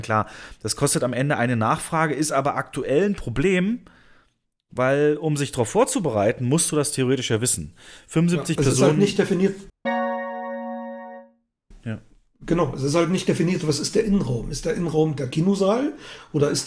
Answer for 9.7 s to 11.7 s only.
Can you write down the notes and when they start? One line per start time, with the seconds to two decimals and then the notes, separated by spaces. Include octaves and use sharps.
9.85 A#3 C#5 F#5 A#5 A#6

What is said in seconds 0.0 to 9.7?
klar, das kostet am Ende eine Nachfrage, ist aber aktuell ein Problem, weil um sich darauf vorzubereiten, musst du das theoretisch ja wissen. 75 ja, es Personen. Es ist halt nicht definiert.